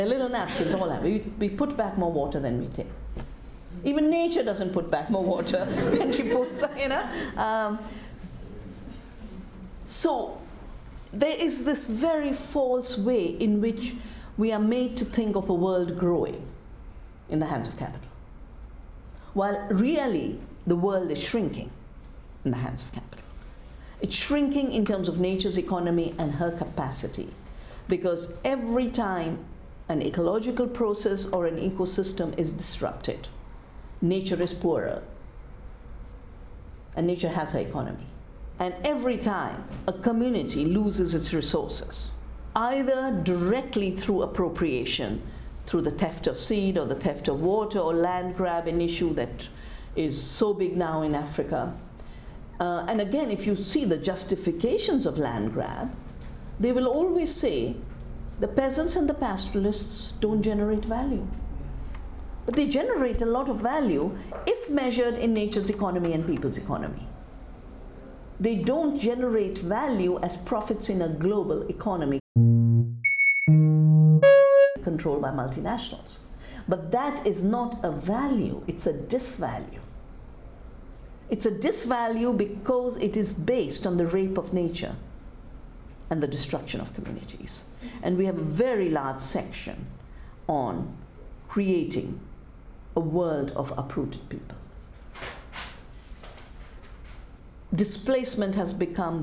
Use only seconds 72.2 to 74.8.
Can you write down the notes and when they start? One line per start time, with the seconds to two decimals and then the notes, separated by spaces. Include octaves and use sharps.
72.36 A#2
73.04 C#7
73.48 D#3
74.23 C#5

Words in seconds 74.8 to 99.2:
controlled by multinationals. But that is not a value, it's a disvalue. It's a disvalue because it is based on the rape of nature and the destruction of communities. And we have a very large section on creating a world of uprooted people. displacement has become